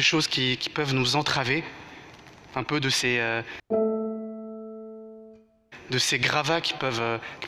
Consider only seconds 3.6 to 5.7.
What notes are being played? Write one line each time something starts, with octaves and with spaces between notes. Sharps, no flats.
A3 A4 E5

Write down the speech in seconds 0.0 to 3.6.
choses qui, qui, peuvent nous entraver, un peu de ces, euh,